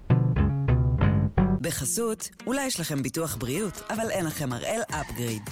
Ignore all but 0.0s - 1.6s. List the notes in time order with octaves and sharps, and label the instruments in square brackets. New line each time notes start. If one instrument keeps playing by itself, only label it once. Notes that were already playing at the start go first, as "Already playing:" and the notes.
[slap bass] B2 D3 F3
C#2 F#2 G#3
C#3
C#2 B2
A1 G2 D3 G#3
G1 F#3 G3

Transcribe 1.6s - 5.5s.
בחסות, אולי יש לכם ביטוח בריאות, אבל אין לכם הראל אפגריד.